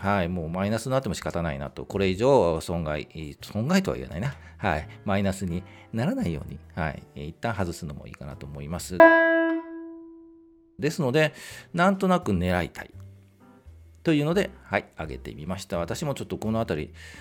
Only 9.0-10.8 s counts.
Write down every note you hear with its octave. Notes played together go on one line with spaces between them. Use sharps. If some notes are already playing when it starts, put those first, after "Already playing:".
Already playing: E4